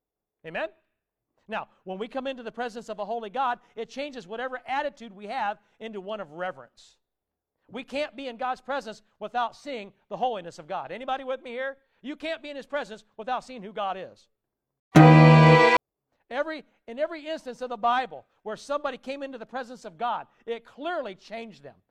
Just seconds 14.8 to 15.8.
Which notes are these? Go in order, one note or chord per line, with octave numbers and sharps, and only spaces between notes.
D#2 D#3 A#3 E4 G4 B4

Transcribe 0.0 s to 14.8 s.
Amen? Now, when we come into the presence of a holy God, it changes whatever attitude we have into one of reverence. We can't be in God's presence without seeing the holiness of God. Anybody with me here? You can't be in his presence without seeing who God is.